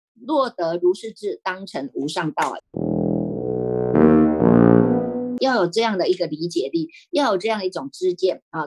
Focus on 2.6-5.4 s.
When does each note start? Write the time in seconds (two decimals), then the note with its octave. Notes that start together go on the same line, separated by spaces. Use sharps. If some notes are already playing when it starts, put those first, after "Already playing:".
2.74 E1
3.29 B1
3.93 D#2
4.39 A#1
4.84 B3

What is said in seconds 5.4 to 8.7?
要有这样的一个理解力，要有这样一种知见啊！